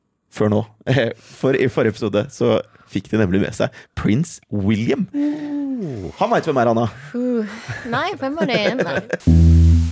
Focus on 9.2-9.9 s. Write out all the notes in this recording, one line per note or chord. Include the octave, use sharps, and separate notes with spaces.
E2